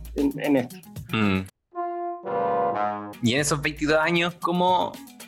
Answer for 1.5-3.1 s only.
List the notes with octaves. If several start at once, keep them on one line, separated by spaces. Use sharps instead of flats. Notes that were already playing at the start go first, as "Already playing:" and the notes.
F4
C#2 A#2 F3 G3 F4 B4
G#2